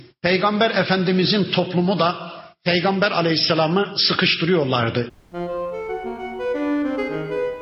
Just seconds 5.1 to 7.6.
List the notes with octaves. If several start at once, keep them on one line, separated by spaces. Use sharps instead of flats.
F3
C5
A4
F#4
A#3
F#4
B4
D4
C4
G#4
D#3
B4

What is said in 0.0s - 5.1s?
peygamber efendimizin toplumu da peygamber aleyhisselamı sıkıştırıyorlardı.